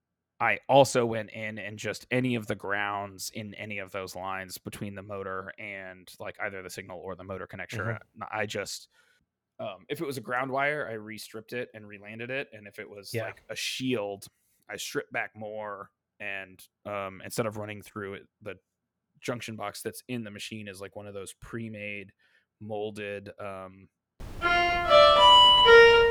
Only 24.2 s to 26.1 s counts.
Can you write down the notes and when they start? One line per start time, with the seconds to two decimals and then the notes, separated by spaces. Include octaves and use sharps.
24.42 F4
24.85 D5 E5
25.18 B5
25.65 A#4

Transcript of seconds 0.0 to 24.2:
i also went in and just any of the grounds in any of those lines between the motor and like either the signal or the motor connector i just um, if it was a ground wire i restripped it and relanded it and if it was Yeah. like a shield i stripped back more and um, instead of running through it the junction box that's in the machine is like one of those pre-made molded um,